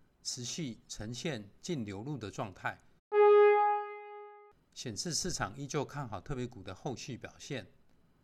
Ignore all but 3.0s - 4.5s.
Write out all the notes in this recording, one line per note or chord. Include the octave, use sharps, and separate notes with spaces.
G#4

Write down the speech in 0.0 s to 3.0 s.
持续呈现净流入的状态，